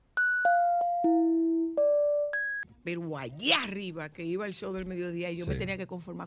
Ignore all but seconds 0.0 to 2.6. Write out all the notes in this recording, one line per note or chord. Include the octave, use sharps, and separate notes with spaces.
F#6
F5
F5
E4
D5
G#6